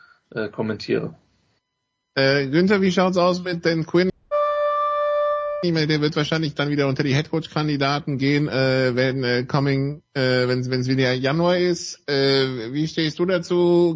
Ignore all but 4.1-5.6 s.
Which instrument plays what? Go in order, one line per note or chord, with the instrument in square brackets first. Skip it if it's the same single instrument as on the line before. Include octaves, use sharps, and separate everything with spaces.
[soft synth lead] D5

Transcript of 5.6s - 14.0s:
Ich meine, der wird wahrscheinlich dann wieder unter die Headcoach-Kandidaten gehen, äh, wenn äh, coming, äh, wenn es wieder Januar ist. Äh, wie stehst du dazu?